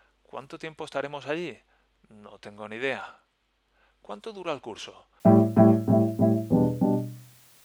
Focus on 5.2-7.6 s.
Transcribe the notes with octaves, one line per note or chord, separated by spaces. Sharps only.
A2 G3 E4
A2 G3 E4
A2 G3 E4
A2 G3 E4
E2 B2 G3 D4
B2 G3 D4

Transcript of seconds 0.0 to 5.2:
¿Cuánto tiempo estaremos allí? No tengo ni idea. ¿Cuánto dura el curso?